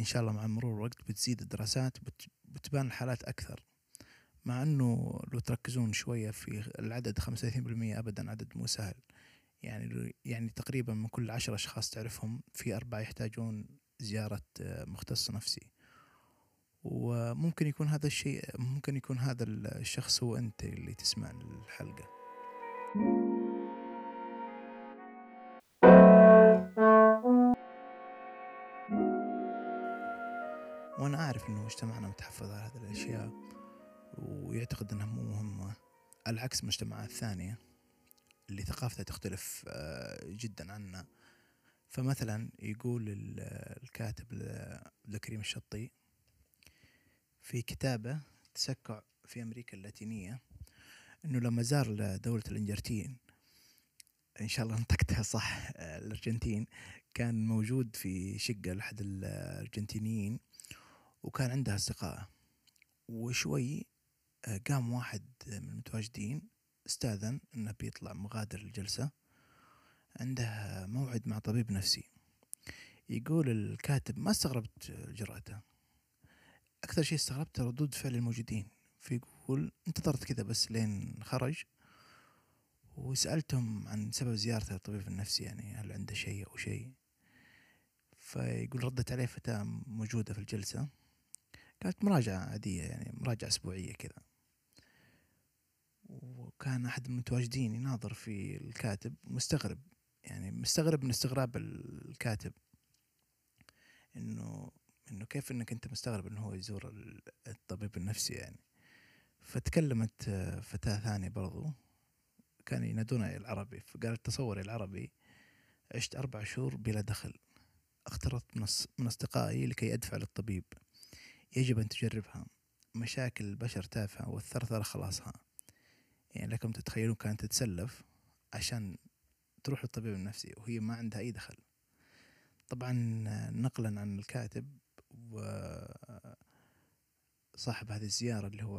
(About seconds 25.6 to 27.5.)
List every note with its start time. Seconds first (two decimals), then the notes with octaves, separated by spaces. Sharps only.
25.83 F#3 A3 C4 F#4 B4 D#5
26.76 A3
27.23 B3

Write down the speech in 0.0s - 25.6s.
إن شاء الله مع مرور الوقت بتزيد الدراسات بتبان الحالات أكثر. مع أنه لو تركزون شوية في العدد 35% أبدا عدد مو سهل. يعني يعني تقريبا من كل عشر أشخاص تعرفهم في أربعة يحتاجون زيارة مختص نفسي. وممكن يكون هذا الشيء ممكن يكون هذا الشخص هو أنت اللي تسمع الحلقة.